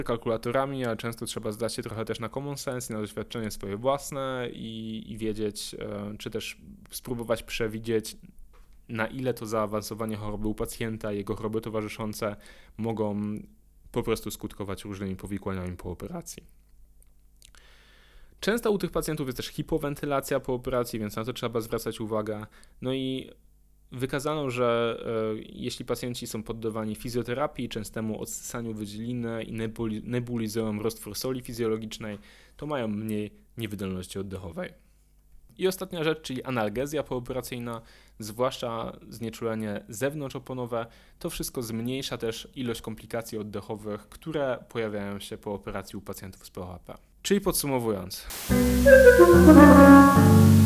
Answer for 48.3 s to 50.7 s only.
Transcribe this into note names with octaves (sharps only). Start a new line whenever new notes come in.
C2 B2 G3 B3
C#5
C5
B4
F4
E2 B2 F#3
D#4
C#4
D4
C4
C#4
G2 D3 F3 A3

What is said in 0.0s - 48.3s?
kalkulatorami, ale często trzeba zdać się trochę też na common sense, na doświadczenie swoje własne i, i wiedzieć, e, czy też spróbować przewidzieć, na ile to zaawansowanie choroby u pacjenta, jego choroby towarzyszące mogą po prostu skutkować różnymi powikłaniami po operacji. Często u tych pacjentów jest też hipowentylacja po operacji, więc na to trzeba zwracać uwagę. No i wykazano, że e, jeśli pacjenci są poddawani fizjoterapii, częstemu odsysaniu wydzieliny i nebulizują roztwór soli fizjologicznej, to mają mniej niewydolności oddechowej. I ostatnia rzecz, czyli analgezja pooperacyjna, zwłaszcza znieczulenie zewnątrzoponowe, to wszystko zmniejsza też ilość komplikacji oddechowych, które pojawiają się po operacji u pacjentów z POHP. Czyli podsumowując,